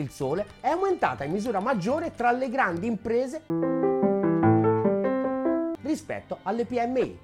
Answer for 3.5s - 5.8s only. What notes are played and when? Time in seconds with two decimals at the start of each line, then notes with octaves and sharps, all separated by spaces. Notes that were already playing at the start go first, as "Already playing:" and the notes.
Already playing: E3
3.62 C4
3.83 G4
4.02 G3
4.23 E3
4.43 A2
4.64 A4
4.84 G3
5.04 C4
5.24 C4
5.45 E4